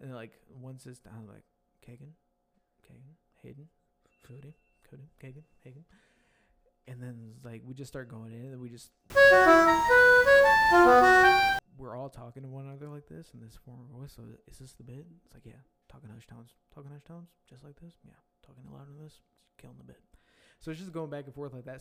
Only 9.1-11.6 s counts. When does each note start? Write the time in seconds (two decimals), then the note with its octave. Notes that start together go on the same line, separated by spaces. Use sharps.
9.16 C#5
9.32 F#4
9.46 E4
9.67 A#5
9.90 B4
10.26 C#5
10.44 A5
10.72 F4
10.85 B3
11.02 F#4
11.23 G5